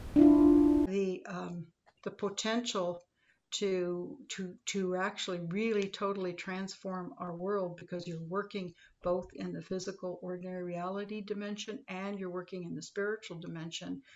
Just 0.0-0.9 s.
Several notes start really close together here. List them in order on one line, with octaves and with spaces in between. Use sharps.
D4 E4 F4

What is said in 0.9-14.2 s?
the um, the potential to to to actually really totally transform our world because you're working both in the physical ordinary reality dimension and you're working in the spiritual dimension